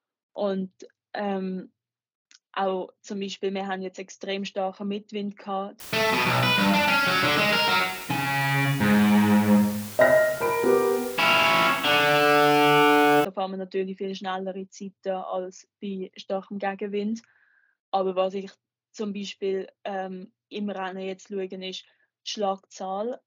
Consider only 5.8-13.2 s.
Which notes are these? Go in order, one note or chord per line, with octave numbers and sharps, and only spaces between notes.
A3
B2
B1
B4
G2
D4
C#4
F#3
D3
G#3
A#4
F#3
C#3 G#5
G#2
D#5 E5 F6 A#6
A#4 B5 D7
B3 G4 A#4
C#4 E4
D3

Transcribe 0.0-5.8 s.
Und ähm, auch zum Beispiel, wir haben jetzt extrem starken Mitwind gehabt.